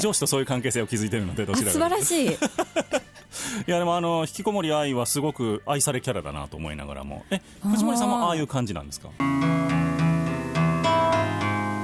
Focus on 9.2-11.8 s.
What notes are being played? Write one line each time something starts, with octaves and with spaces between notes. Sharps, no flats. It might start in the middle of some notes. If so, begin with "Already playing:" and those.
Already playing: E2 C#3 C#4
E3
E2
E2
C3
E2
G#2 E4
G#2 F4
G#2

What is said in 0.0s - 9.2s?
上司とそういう関係性を築いてるのでどちらかというと。晴らしいいやでもあの引きこもり愛はすごく愛されキャラだなと思いながらも。え藤森さんもああいう感じなんですか？